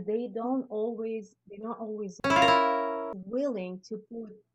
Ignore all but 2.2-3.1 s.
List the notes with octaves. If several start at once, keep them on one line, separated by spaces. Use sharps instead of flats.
C#4
E4
F4
A#4
E4